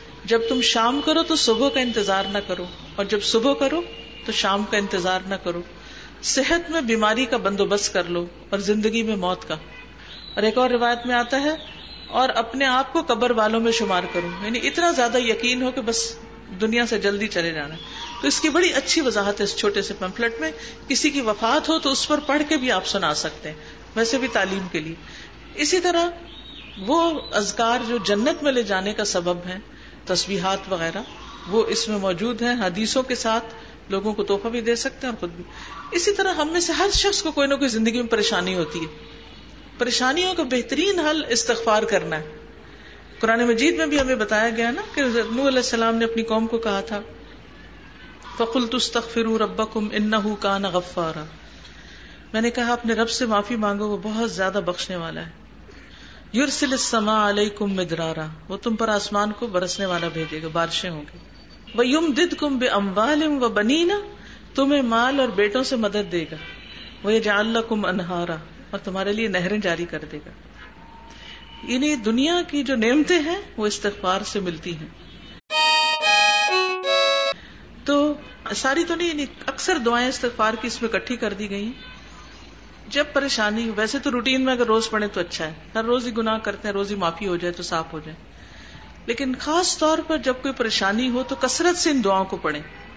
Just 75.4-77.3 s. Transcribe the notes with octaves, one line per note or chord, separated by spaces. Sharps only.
D#5 A#5
D#5 G#5
F#4
C#5 E5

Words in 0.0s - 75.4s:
جب تم شام کرو تو صبح کا انتظار نہ کرو، اور جب صبح کرو تو شام کا انتظار نہ کرو۔ صحت میں بیماری کا بندوبست کر لو اور زندگی میں موت کا۔ اور ایک اور روایت میں آتا ہے، اور اپنے آپ کو قبر والوں میں شمار کرو۔ یعنی اتنا زیادہ یقین ہو کہ بس دنیا سے جلدی چلے جانا ہے۔ تو اس کی بڑی اچھی وضاحت ہے اس چھوٹے سے پمفلٹ میں۔ کسی کی وفات ہو تو اس پر پڑھ کے بھی آپ سنا سکتے ہیں۔ ویسے بھی تعلیم کے لیے۔ اسی طرح وہ ازکار جو جنت میں لے جانے کا سبب ہے تصویحات وغیرہ، وہ اس میں موجود ہیں۔ حدیثوں کے ساتھ لوگوں کو تحفہ بھی دے سکتے ہیں اور خود بھی۔ اسی طرح ہم میں سے ہر شخص کو کوئی نہ کوئی زندگی میں پریشانی ہوتی ہے۔ پریشانیوں کا بہترین حل استغفار کرنا ہے۔ قرآن مجید میں بھی ہمیں بتایا گیا نا کہ نو علیہ السلام نے اپنی قوم کو کہا تھا فقل تستغفر ربکم انہ کان غفارا۔ میں نے کہا، اپنے رب سے معافی مانگو، وہ بہت زیادہ بخشنے والا ہے۔ یورسل السماء علیکم مدرارا۔ وہ تم پر آسمان کو برسنے والا بھیجے گا، بارشیں ہوں گی۔ وہ یم دد کم بے اموال و بنینا تمہیں مال اور بیٹوں سے مدد دے گا۔ وہ جان کم انہارا اور تمہارے لیے نہریں جاری کر دے گا۔ یعنی دنیا کی جو نعمتیں ہیں وہ استغفار سے ملتی ہیں۔